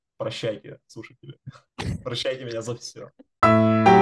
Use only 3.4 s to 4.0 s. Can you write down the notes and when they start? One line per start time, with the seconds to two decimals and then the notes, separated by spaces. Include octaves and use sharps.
3.43 A2 E5 E6
3.86 F#3 G4 G5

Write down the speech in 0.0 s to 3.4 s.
Прощайте, слушатели. Прощайте меня за все.